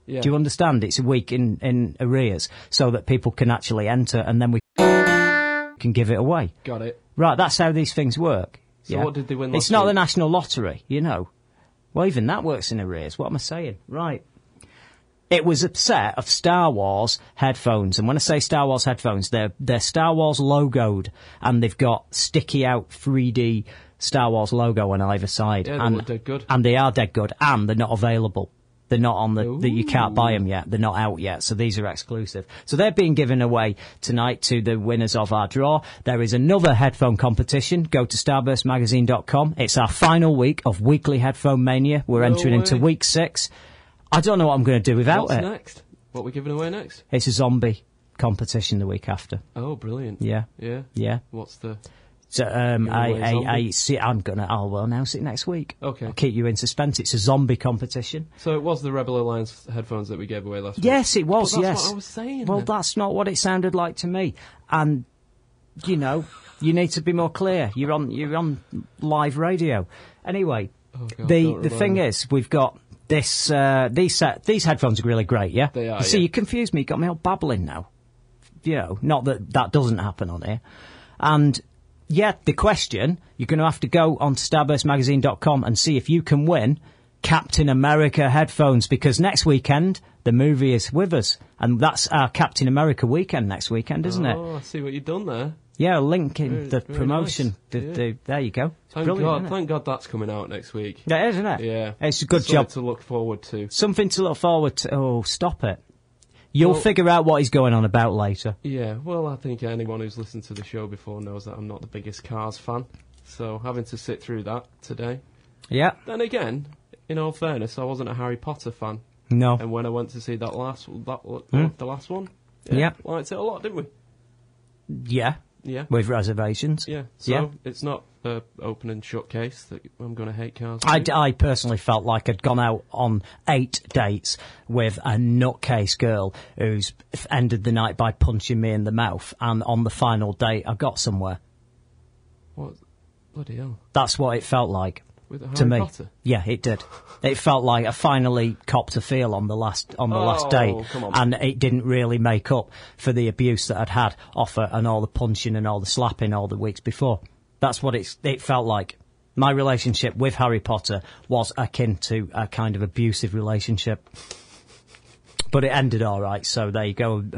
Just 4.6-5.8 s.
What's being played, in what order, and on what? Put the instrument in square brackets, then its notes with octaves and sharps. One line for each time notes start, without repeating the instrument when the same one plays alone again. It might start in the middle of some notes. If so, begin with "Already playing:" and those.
[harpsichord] E3 F#3 [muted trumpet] D4
[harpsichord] F3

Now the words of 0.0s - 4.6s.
Yeah. Do you understand? It's a week in, in arrears so that people can actually enter and then we